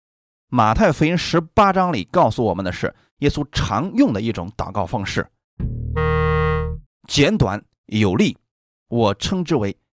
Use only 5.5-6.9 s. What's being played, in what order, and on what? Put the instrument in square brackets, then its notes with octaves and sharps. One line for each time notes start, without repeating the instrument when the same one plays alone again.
[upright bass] D#1 D#2
[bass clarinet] D#3